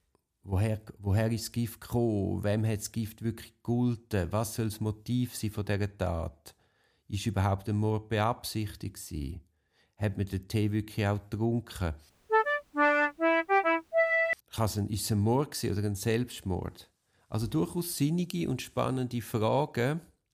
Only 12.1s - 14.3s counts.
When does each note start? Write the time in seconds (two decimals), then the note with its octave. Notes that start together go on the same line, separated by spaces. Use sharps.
12.30 A4
12.45 D5
12.75 D4
13.18 E4
13.48 G4
13.64 E4
13.93 E5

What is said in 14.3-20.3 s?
Ist es ein Mord oder ein Selbstmord? Also durchaus sinnige und spannende Fragen,